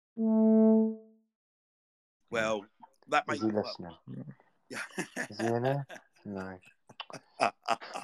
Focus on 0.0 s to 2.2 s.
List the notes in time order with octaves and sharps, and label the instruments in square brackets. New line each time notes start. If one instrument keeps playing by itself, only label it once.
[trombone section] A3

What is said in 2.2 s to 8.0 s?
Well, that makes he well, listening? yeah. Is he in there? No.